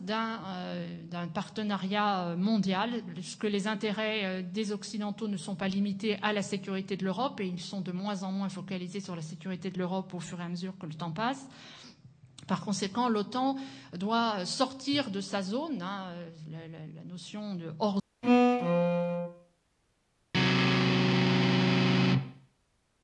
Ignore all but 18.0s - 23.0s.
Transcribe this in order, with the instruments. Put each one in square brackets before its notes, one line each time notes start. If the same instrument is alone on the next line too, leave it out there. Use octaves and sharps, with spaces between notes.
[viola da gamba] B3
F3
[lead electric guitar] C3 F#3